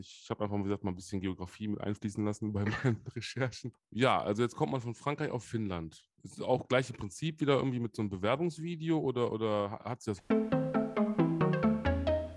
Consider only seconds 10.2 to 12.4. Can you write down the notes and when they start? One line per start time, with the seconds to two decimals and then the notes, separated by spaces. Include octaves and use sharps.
10.30 A3 C4 A4
10.52 D#3 C4 C5
10.74 A3 C4 A4
10.97 G#3 A3 G#4
11.19 E3 C4 E4
11.41 D#3 F#3 F#4
11.53 C5
11.63 E2 A3 A4
11.85 E2 C#4 C#5
12.07 E2 D#4 D#5